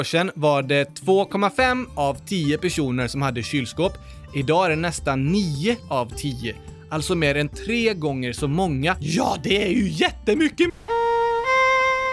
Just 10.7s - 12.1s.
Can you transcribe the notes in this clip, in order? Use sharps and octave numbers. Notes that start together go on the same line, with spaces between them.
A#4
C5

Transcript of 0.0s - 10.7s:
sedan var det 2,5 av 10 personer som hade kylskåp. Idag är det nästan 9 av 10. Alltså mer än tre gånger så många. Ja, det är ju jättemycket